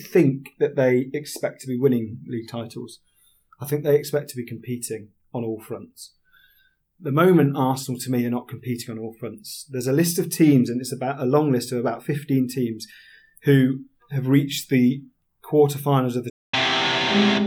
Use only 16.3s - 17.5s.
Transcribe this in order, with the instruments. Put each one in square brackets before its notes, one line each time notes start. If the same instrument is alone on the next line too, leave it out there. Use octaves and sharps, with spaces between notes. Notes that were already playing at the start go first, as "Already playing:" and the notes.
[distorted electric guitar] E2 C3
[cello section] G3 G#3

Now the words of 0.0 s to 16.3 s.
think that they expect to be winning league titles. I think they expect to be competing on all fronts. The moment Arsenal, to me, are not competing on all fronts. There's a list of teams, and it's about a long list of about 15 teams who have reached the quarterfinals of the